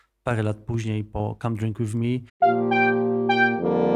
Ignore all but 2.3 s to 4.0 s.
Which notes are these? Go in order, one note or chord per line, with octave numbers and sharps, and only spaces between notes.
A#2 F3 A#3 G4 F5
G5
G5
F2 D3 G3 A#3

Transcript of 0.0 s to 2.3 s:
parę lat później po Come Drink With Me